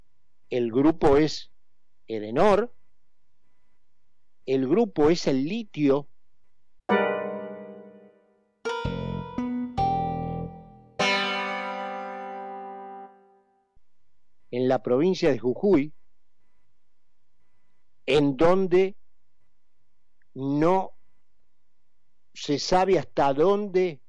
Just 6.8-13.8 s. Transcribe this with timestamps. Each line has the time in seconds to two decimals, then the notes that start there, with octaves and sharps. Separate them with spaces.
6.89 G3 G#3 A#4 B4 D5 F#5
8.65 A#4 B4
8.85 F1
9.38 B3
9.78 E1 G4
10.99 G3 B3 C4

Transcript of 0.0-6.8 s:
El grupo es Edenor, el grupo es el litio